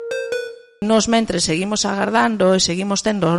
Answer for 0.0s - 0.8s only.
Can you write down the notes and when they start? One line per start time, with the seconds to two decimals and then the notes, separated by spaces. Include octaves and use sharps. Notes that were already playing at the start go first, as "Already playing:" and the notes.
Already playing: A#4
0.11 C5
0.32 B4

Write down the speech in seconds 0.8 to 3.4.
nos mentre seguimos agardando e seguimos tendo o